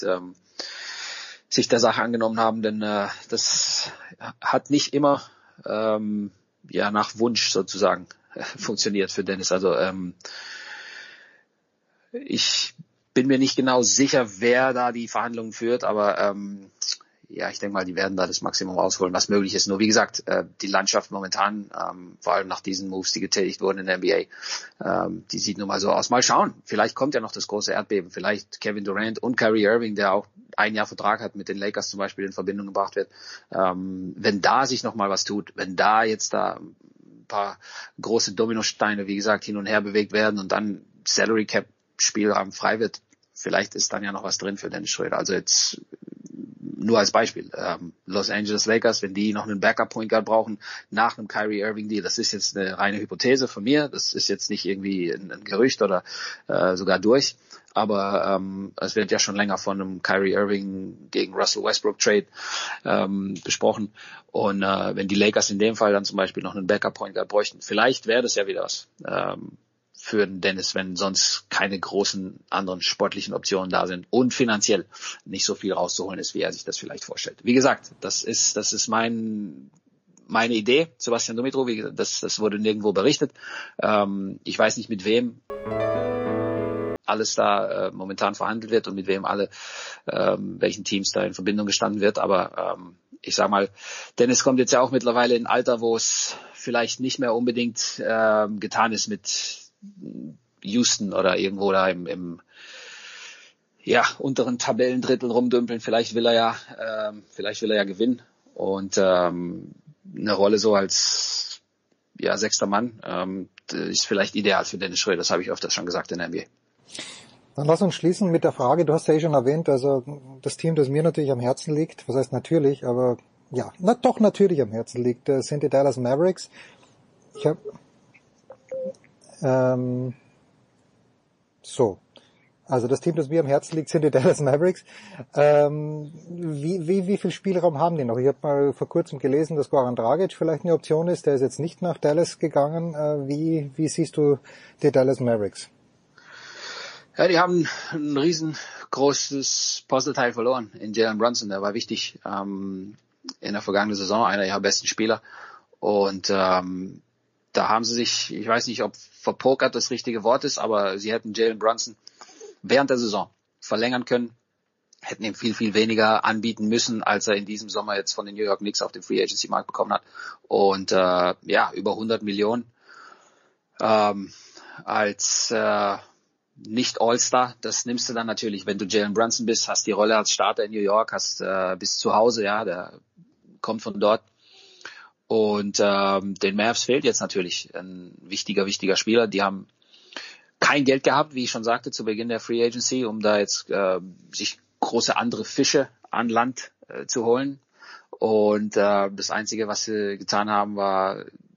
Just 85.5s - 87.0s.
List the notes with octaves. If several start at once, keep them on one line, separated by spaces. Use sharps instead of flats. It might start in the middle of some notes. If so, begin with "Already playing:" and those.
Already playing: G#3 C#5
A2
E5
D5
B3
A2 E4
G#3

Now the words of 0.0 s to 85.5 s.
ähm, sich der Sache angenommen haben, denn äh, das hat nicht immer ähm, ja nach Wunsch sozusagen funktioniert für Dennis. Also ähm, ich bin mir nicht genau sicher, wer da die Verhandlungen führt, aber ähm, ja, ich denke mal, die werden da das Maximum rausholen, was möglich ist. Nur wie gesagt, äh, die Landschaft momentan, ähm, vor allem nach diesen Moves, die getätigt wurden in der NBA, ähm, die sieht nun mal so aus. Mal schauen, vielleicht kommt ja noch das große Erdbeben. Vielleicht Kevin Durant und Kyrie Irving, der auch ein Jahr Vertrag hat mit den Lakers zum Beispiel in Verbindung gebracht wird. Ähm, wenn da sich noch mal was tut, wenn da jetzt da ein paar große Dominosteine, wie gesagt, hin und her bewegt werden und dann Salary Cap Spielraum frei wird, vielleicht ist dann ja noch was drin für Dennis Schröder. Also jetzt nur als Beispiel, ähm, Los Angeles Lakers, wenn die noch einen Backup Point Guard brauchen nach einem Kyrie Irving Deal, das ist jetzt eine reine Hypothese von mir, das ist jetzt nicht irgendwie ein, ein Gerücht oder äh, sogar durch, aber ähm, es wird ja schon länger von einem Kyrie Irving gegen Russell Westbrook Trade ähm, besprochen und äh, wenn die Lakers in dem Fall dann zum Beispiel noch einen Backup Point Guard bräuchten, vielleicht wäre das ja wieder was. Ähm, für den Dennis, wenn sonst keine großen anderen sportlichen Optionen da sind und finanziell nicht so viel rauszuholen ist, wie er sich das vielleicht vorstellt. Wie gesagt, das ist, das ist mein, meine Idee, Sebastian Dumitro, wie gesagt, das, das wurde nirgendwo berichtet. Ähm, ich weiß nicht, mit wem